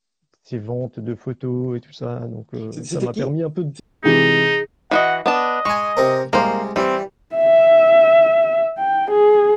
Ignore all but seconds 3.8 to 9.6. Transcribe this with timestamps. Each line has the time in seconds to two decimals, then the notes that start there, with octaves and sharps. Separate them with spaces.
4.04 C3 E3 G#3 D#4 G#4
4.91 E3 F#4 D#5 F#5
5.26 B3 D4 D#5 A5
5.65 G#3 G#5 C#6
5.97 C3 C4 A#4
6.33 C2 G#3 A#3 C5
6.76 E3 G3 C4
7.35 E5
8.78 G5
9.10 G#4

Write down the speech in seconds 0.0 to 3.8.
ses ventes de photos et tout ça. Donc euh, ça m'a permis un peu. De...